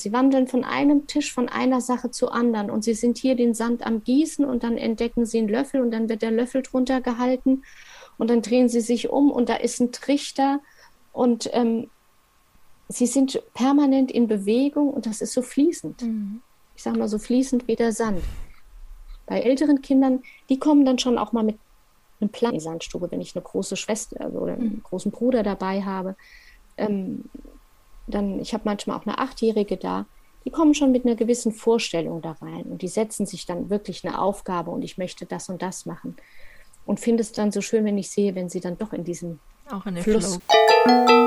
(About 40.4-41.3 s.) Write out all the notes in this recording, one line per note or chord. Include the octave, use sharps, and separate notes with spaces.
A4 E5 F5 G#5
A#4 B4 A5 A6
B3 F#5
A#4 A5 E6